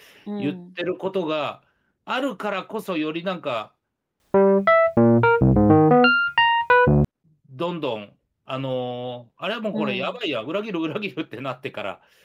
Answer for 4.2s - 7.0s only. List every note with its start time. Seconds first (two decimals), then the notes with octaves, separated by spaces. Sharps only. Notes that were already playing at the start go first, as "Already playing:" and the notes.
4.34 G3
4.67 E5
4.97 A#2
5.23 A#4
5.41 C2
5.56 G#2
5.70 D#3
5.91 B3
6.04 F6
6.38 A#5
6.70 B4
6.87 D2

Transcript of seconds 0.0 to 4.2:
うん言ってることがあるからこそ、よりなんか、